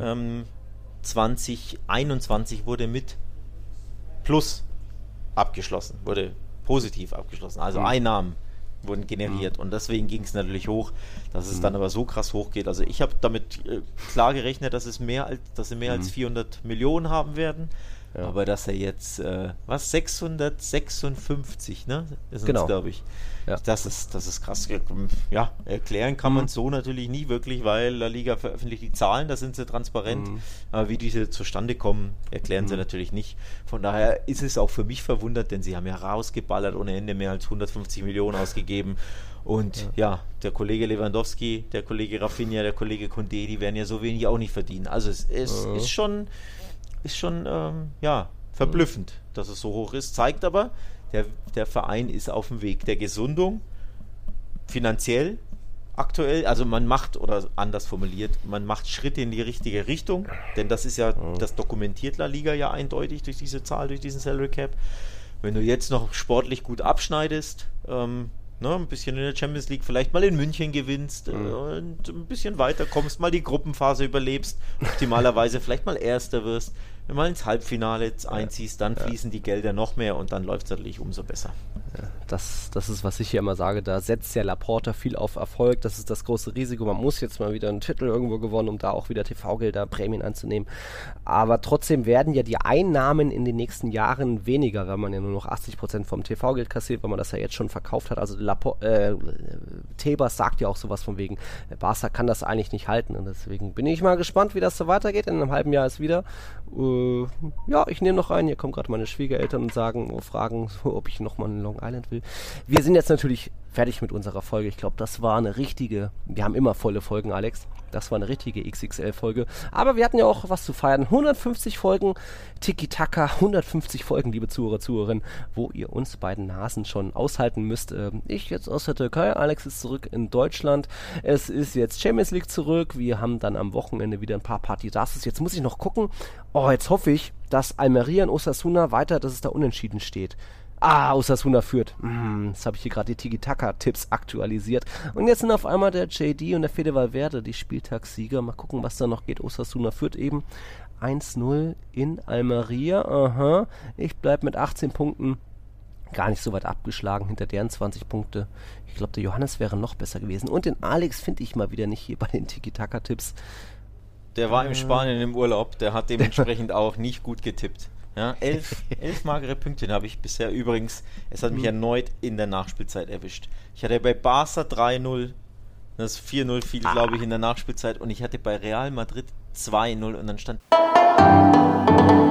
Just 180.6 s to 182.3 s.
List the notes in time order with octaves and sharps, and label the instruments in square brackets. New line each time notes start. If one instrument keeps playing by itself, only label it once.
[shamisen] E4
F4
[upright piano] G2 E3 G3 [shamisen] G4
[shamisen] B3
[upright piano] G2 E3 G3 [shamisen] A3
[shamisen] B3
A3